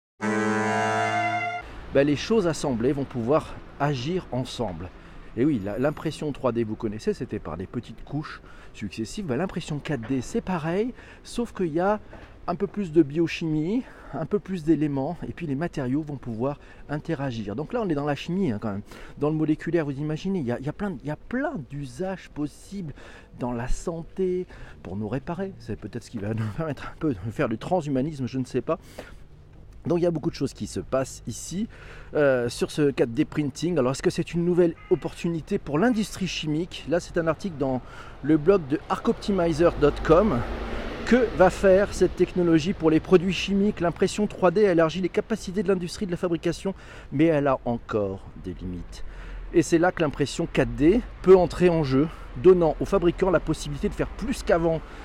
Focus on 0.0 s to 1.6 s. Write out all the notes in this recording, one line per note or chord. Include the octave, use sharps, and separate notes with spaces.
A2 G#3
F5